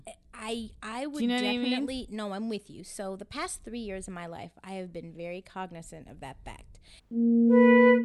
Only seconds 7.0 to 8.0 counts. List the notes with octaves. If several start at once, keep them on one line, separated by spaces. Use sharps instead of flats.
A#3
B4